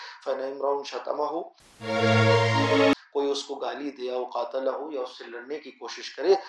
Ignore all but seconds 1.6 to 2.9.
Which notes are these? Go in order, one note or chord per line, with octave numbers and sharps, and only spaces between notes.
A2 A#4 C#5 F5
A#5 C6
C#4 A4 D#5 C#6